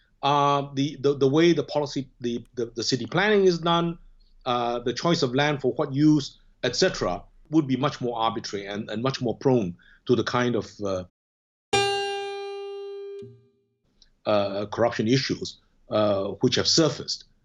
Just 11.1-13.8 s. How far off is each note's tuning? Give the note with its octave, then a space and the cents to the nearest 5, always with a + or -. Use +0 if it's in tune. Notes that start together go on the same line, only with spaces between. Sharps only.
G4 +30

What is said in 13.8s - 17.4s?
uh, corruption issues uh, which have surfaced.